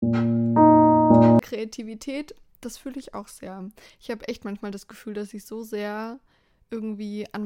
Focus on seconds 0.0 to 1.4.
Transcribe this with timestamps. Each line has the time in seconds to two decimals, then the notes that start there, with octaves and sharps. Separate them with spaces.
0.02 A#2
0.56 D#4
1.10 A#2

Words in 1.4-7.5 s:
Kreativität, das fühle ich auch sehr. Ich habe echt manchmal das Gefühl, dass ich so sehr irgendwie an